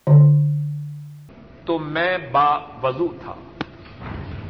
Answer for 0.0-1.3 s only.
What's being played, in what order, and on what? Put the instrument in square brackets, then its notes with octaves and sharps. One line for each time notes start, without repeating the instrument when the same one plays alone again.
[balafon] D3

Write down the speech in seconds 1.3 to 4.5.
تو میں با وضو تھا۔